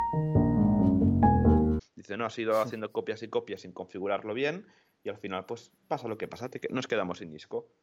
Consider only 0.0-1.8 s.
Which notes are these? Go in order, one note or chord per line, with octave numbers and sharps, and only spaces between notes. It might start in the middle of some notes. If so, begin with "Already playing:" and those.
Already playing: A#5
D#3
A#1
G#2
F#2
F#1
E1 G#5
D#2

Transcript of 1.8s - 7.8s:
Dice, no, has ido haciendo copias y copias sin configurarlo bien y al final pues pasa lo que pasa, nos quedamos sin disco.